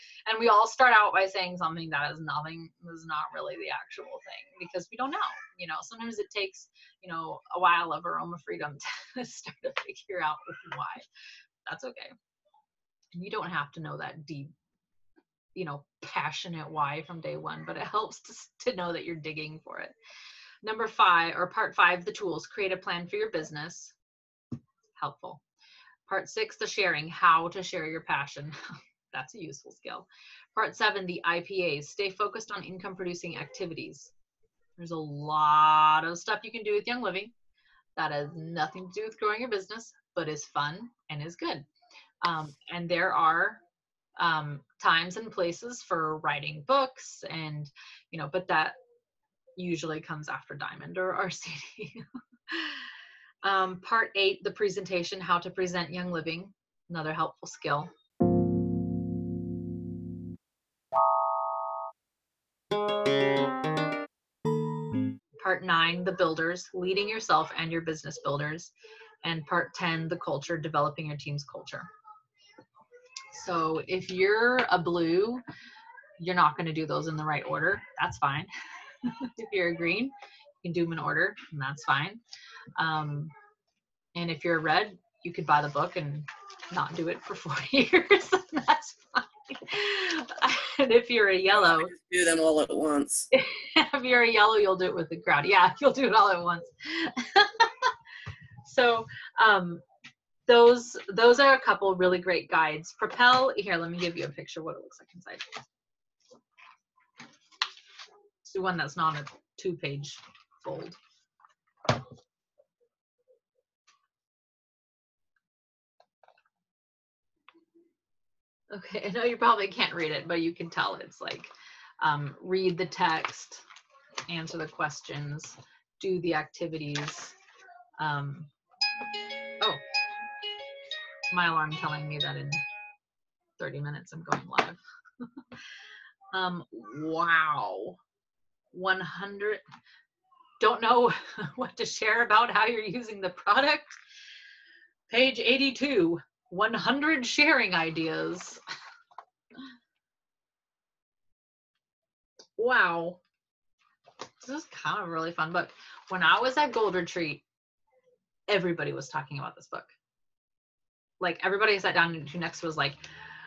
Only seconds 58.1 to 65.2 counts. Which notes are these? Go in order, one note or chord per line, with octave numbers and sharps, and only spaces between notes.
C2 G#2 F3 A#3 C4 F4
E5 G5 A5 A#5 C#6 D#6
G#3
C#5
C#3
G4
C4
D#3
D4
A#4
D#3 A#3 A4 A#5 B5
A2 G#3 C4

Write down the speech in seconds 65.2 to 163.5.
Part nine the builders leading yourself and your business builders. And part 10 the culture developing your team's culture. So if you're a blue you're not going to do those in the right order. That's fine. If you're a green can do them in order, and that's fine. Um, and if you're red, you could buy the book and not do it for four years. that's fine. and if you're a yellow, do them all at once. if you're a yellow, you'll do it with the crowd. Yeah, you'll do it all at once. so, um, those those are a couple really great guides. Propel here. Let me give you a picture of what it looks like inside. It's the one that's not a two-page fold. Okay, I know you probably can't read it, but you can tell it's like um, read the text, answer the questions, do the activities. Um, oh, my alarm telling me that in 30 minutes I'm going live. um, wow. 100 don't know what to share about how you're using the product. Page 82, 100 sharing ideas. wow. This is kind of really fun book. When I was at Gold Retreat, everybody was talking about this book. Like everybody sat down to next was like,